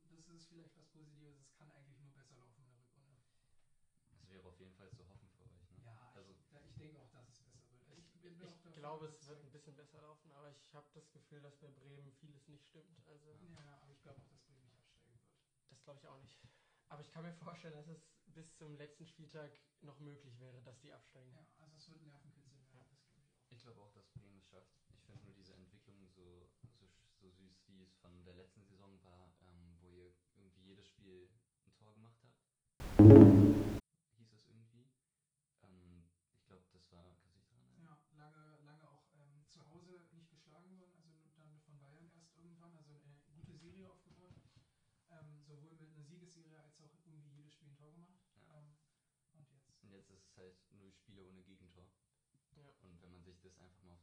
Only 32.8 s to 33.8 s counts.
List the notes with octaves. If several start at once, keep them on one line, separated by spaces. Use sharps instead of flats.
G#2
A2
C#3
A2
G2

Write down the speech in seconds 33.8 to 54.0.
hieß es irgendwie. Ähm, ich glaube, das war, Ja, lange, lange auch ähm, zu Hause nicht geschlagen worden, also dann von Bayern erst irgendwann, also eine gute Serie aufgebaut. Ähm, sowohl mit einer Siegesserie als auch irgendwie jedes Spiel ein Tor gemacht. Ja. Ähm, und jetzt. Und jetzt ist es halt null Spiele ohne Gegentor. Ja. Und wenn man sich das einfach mal auf